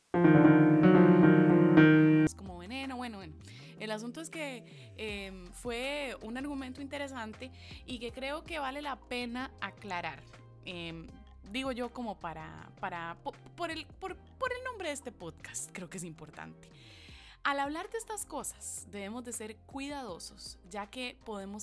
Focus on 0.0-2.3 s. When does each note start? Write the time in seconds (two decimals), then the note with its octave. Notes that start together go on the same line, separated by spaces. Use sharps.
0.14 F3
0.24 D#3
0.34 D3
0.44 D#3
0.83 F#3
0.95 F3
1.23 D#3
1.50 F3
1.77 D#3